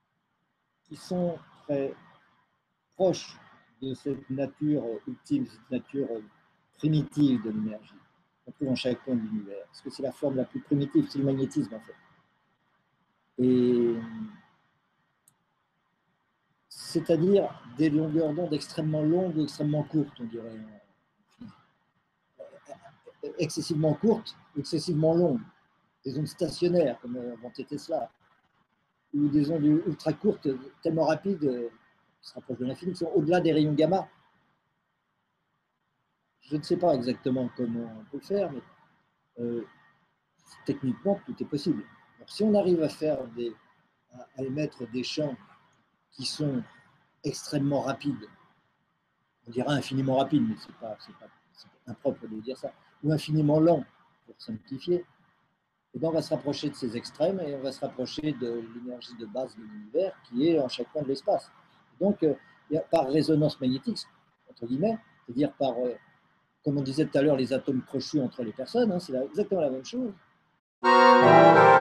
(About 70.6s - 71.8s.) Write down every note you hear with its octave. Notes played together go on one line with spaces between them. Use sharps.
B3 F#4 C5 A#5 C#6 F6
A#2 D3 E3 G3 E5 G5
G4 A4 A#4 C5